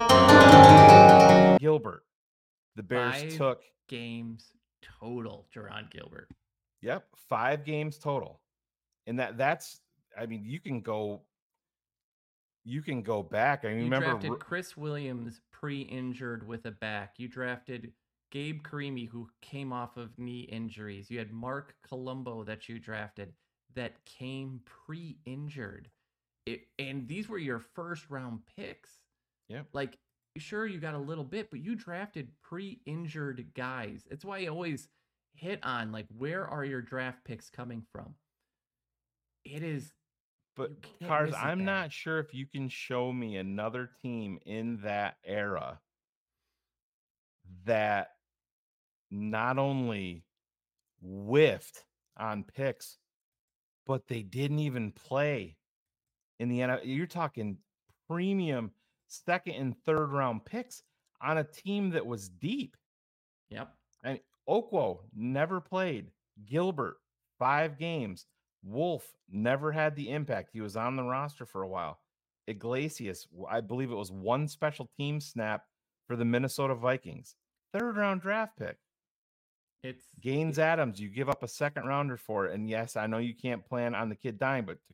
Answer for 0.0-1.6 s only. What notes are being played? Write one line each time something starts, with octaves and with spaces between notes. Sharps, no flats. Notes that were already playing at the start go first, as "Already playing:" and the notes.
Already playing: A#3
F#2 C4
G#2 D4
C#4
D#3 C4
C#4
D#3
G4
F#3 F#4
F#3
A#4
F#3